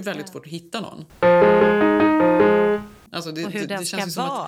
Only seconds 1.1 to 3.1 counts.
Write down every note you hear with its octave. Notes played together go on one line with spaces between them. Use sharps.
F3
G#3
G#3
D#4
D#4
F3
G#3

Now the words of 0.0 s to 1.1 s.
väldigt svårt att hitta någon.